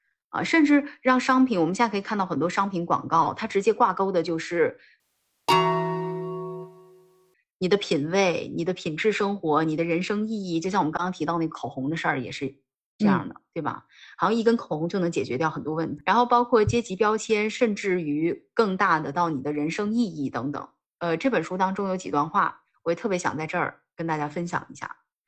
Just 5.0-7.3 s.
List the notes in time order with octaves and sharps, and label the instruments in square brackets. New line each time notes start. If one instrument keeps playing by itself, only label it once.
[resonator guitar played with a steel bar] E3 F#4 A#5